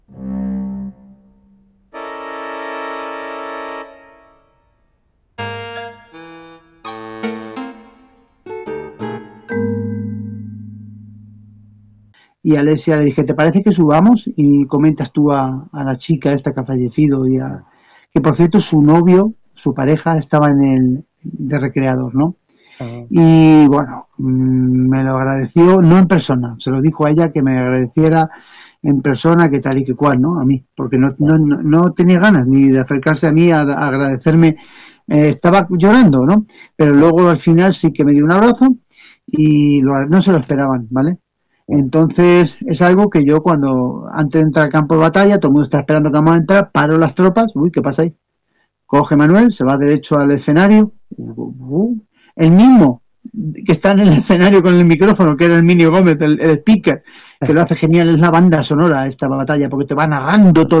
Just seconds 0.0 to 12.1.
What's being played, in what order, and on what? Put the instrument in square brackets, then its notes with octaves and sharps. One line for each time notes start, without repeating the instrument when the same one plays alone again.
[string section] C2
[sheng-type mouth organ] C#4 E4 A4 A#4 D5 D#5
[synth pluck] G#2 [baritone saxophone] A#3
[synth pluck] F5 G#6
[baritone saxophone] E3
[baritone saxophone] A2 [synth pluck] G5 C#6 D#6
[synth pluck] A3 A#4 F#5
[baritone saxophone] A#3 [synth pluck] C4
[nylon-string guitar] F#4 A4
D2 D#4 G4 A4
A#2 C#3 A3 D#4 G4 G#4
[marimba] G#2 G#3 A#3 B3 A#4 G6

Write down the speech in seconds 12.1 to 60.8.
y a Alexia le dije, ¿te parece que subamos? Y comentas tú a, a la chica esta que ha fallecido y a, que por cierto su novio su pareja estaba en el de recreador, ¿no? Y bueno, mm, me lo agradeció, no en persona, se lo dijo a ella que me agradeciera en persona que tal y que cual, ¿no? A mí, porque no, no, no tenía ganas ni de acercarse a mí a, agradecerme, eh, estaba llorando, ¿no? Pero luego al final sí que me dio un abrazo y no se lo esperaban, ¿vale? Entonces es algo que yo cuando antes de entrar al campo de batalla, todo el mundo está esperando que vamos a entrar, paro las tropas, uy, ¿qué pasa ahí? Coge Manuel, se va derecho al escenario. El mismo que está en el escenario con el micrófono, que era el Minio Gómez, el, speaker, que lo hace genial, es la banda sonora esta batalla, porque te va narrando todo